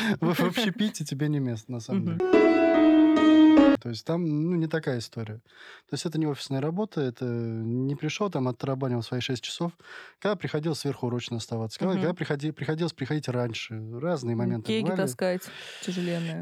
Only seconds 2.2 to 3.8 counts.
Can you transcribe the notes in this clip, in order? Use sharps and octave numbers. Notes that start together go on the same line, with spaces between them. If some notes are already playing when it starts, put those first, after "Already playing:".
Already playing: F#4
E4
D#4
D#4
C#4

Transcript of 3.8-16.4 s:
То есть там, ну, не такая история. То есть это не офисная работа, это не пришел там, отрабанивал свои 6 часов. Когда приходил сверхурочно оставаться, когда, когда приходи, приходилось приходить раньше. Разные моменты Кеги бывали. таскать тяжеленные.